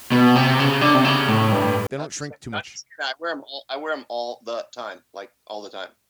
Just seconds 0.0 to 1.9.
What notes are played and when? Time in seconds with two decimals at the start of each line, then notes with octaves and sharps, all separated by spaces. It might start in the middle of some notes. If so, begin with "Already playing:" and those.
0.12 B2
0.35 C3
0.59 C#3
0.81 D3
0.94 C3
1.05 C#3
1.28 A2
1.52 G2